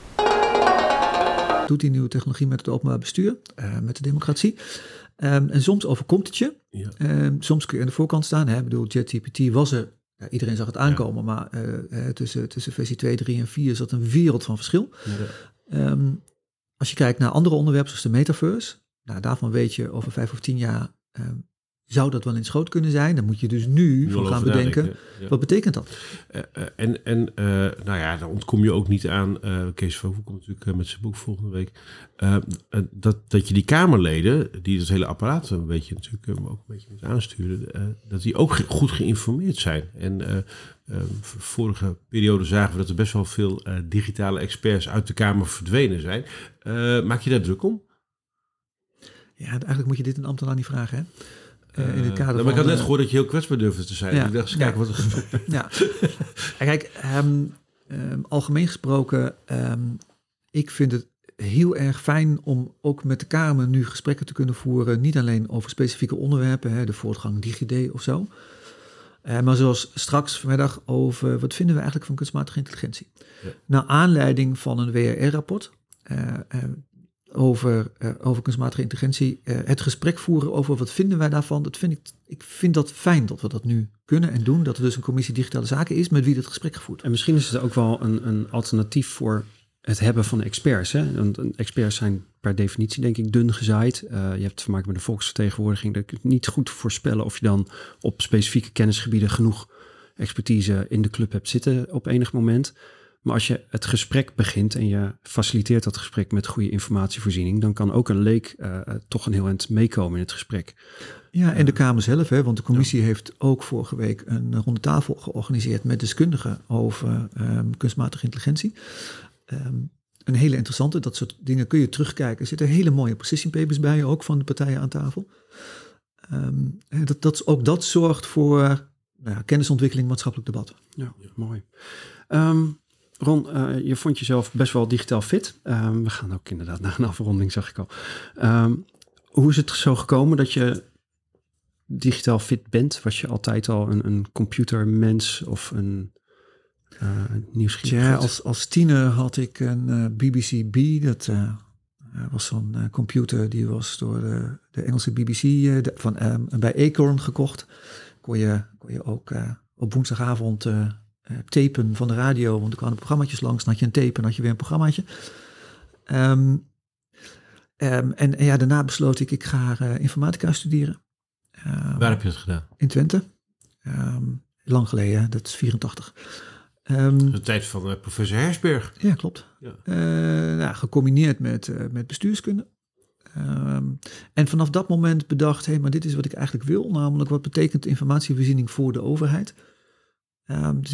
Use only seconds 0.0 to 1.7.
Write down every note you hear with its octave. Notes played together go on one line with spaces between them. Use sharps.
G#4
A#4
G#4
A#4
G#4
F4
F#4
D#4
C#4
F3
F3
F#3
F3
F3
D#3